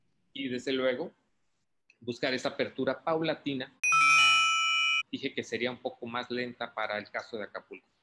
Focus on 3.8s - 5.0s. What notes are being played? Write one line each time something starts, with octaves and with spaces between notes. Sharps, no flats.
D#7
E6
D7
D#7
F#7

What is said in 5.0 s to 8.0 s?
Dije que sería un poco más lenta para el caso de Acapulco.